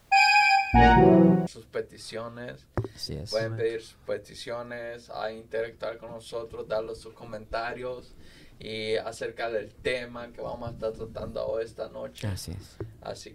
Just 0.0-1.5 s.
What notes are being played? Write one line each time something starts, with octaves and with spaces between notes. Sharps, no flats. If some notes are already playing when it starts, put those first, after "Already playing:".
G5 G#5 D7 D#7
A1 A#2 F#5 G#5 A#5
C3 E3 F#3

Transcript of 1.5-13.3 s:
sus peticiones Así es. Pueden pedir sus peticiones, a interactuar con nosotros, darles sus comentarios y acerca del tema que vamos a estar tratando hoy esta noche. Así es. Así